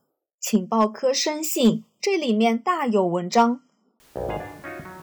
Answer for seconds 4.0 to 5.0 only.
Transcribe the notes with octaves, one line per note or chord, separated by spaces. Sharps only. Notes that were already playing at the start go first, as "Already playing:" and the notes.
B1 F2
G#1 G#2 G#4 F5 G#5
D4
C#4 D#4 F4 F#4
F#3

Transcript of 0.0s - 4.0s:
情报科深信这里面大有文章。